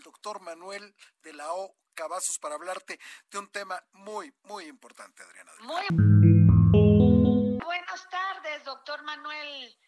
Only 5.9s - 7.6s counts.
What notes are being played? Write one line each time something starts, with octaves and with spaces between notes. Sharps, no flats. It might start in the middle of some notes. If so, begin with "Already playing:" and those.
Already playing: E3
G#2
E3
E2
G#3
B3
B3